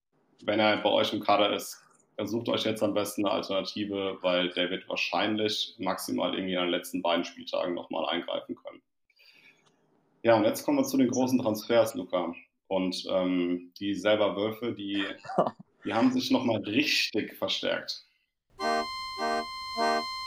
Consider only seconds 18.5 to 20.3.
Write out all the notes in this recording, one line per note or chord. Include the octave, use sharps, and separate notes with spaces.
A#3 D#4 G4 C6
A#3 D#4 G4
A#3 D#4 G4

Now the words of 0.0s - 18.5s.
wenn er bei euch im Kader ist, sucht euch jetzt am besten eine Alternative, weil der wird wahrscheinlich maximal irgendwie an den letzten beiden Spieltagen nochmal eingreifen können. Ja, und jetzt kommen wir zu den großen Transfers, Luca. Und ähm, die selber Wölfe, die, die haben sich nochmal richtig verstärkt.